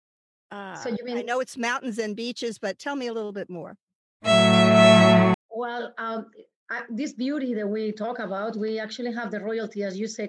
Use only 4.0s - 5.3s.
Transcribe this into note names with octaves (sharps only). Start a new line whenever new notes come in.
A2 F#3 A3 E5
E5